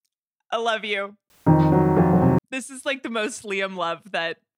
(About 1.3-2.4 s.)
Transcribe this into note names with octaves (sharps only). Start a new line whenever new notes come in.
F2 D#3 D#4
F#3
F2 F3 F4
F#3 F#4
C3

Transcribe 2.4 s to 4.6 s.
This is like the most Liam love that